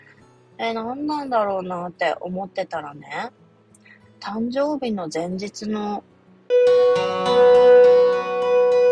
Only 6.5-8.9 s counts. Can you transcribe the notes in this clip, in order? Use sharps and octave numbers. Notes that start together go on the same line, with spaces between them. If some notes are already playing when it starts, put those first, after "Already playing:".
Already playing: B4
F#4
F#3
B3
B3
F#4
B4
B4
B4